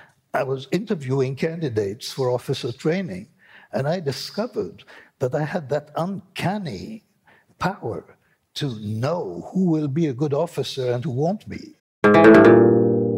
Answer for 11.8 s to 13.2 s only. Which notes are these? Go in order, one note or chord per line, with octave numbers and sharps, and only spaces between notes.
G#2
E3
A2
G2
A#2